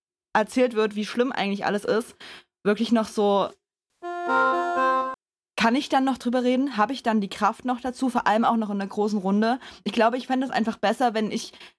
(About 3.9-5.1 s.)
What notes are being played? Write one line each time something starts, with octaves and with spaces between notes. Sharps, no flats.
F4
C4 A#4
F4
C4 C5